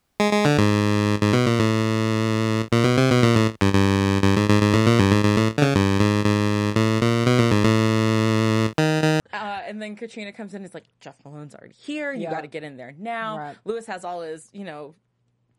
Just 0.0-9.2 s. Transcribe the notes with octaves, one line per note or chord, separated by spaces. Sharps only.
G#3
G#3
D3
G#2
G#2
B2
A#2
A2
A#2
B2
C3
B2
A#2
A2
G2
G2
G2
G#2
G#2
G#2
A2
A#2
G2
G#2
G#2
A2
D3
C#3
G2
G#2
G#2
A2
A#2
B2
A#2
G#2
A2
D#3
D#3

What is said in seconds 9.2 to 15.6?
Uh, and then Katrina comes in and is like, Jeff Malone's already here. You Yeah. got to get in there now. Right. Louis has all his, you know,